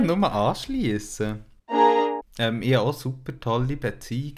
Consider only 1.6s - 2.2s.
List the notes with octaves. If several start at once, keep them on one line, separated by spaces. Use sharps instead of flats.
A#3 D4 G#4 A#5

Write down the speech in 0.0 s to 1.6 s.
dem nur anschließen.